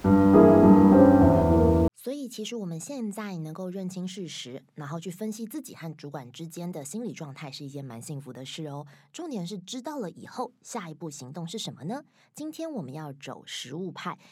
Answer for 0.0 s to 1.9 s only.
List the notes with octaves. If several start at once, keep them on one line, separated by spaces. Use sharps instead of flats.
G2
E3 A#3 E4 G#4
G2
G3 C#4 G4 C5
E2
E3 A#3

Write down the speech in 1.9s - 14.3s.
所以，其实我们现在能够认清事实，然后去分析自己和主管之间的心理状态，是一件蛮幸福的事哦。重点是知道了以后，下一步行动是什么呢？今天我们要走实物派，